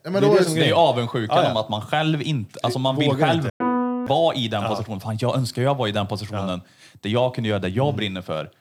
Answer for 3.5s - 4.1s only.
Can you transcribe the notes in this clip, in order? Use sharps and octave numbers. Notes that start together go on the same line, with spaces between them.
B3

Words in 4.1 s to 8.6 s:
vara i den Ja. positionen. Fan, jag önskar jag var i den positionen där jag kunde göra det jag brinner för.